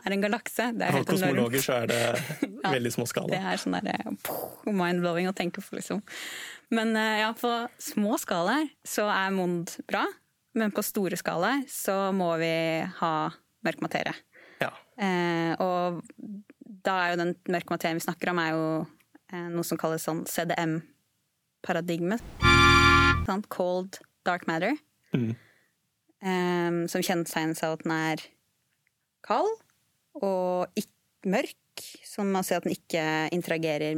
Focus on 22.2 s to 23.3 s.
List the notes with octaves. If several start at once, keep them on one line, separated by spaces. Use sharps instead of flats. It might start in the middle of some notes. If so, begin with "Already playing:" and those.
E1 A#2 C#4 F4 D6